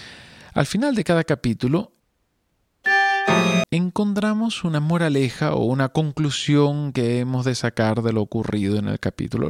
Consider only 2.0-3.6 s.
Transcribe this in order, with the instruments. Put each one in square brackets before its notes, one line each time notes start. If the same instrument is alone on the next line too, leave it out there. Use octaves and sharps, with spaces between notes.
[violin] G4 [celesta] A6
[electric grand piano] A2 G#3 G4 [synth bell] F3 F#3 E5 [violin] D#6